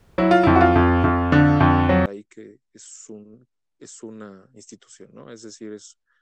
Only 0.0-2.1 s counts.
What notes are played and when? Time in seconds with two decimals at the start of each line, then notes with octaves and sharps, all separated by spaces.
0.18 F#3 E4
0.31 F4
0.43 F2 E4
0.56 F#4
0.61 F4
0.75 F2
1.04 F2
1.32 D3
1.60 F2
1.89 F#3